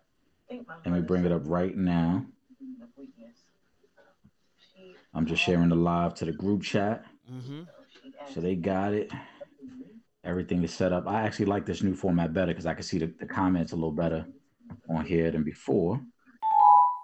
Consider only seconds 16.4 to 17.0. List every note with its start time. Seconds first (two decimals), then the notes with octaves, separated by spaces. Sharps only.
16.42 A5
16.51 G#5
16.60 B5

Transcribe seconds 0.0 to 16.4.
let me bring it up right now. I'm just sharing the live to the group chat, Mm-hmm. so they got it. Everything is set up. I actually like this new format better because I can see the, the comments a little better on here than before.